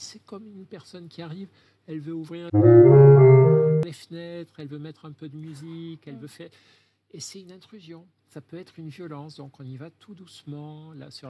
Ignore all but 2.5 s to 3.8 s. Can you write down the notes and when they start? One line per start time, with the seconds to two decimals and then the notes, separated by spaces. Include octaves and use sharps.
2.53 G#2
2.63 A#2
2.83 C3
2.89 C#3
3.17 C3
3.44 D#3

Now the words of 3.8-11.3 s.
les fenêtres, elle veut mettre un peu de musique, elle veut faire... Et c'est une intrusion. Ça peut être une violence. Donc, on y va tout doucement, là, sur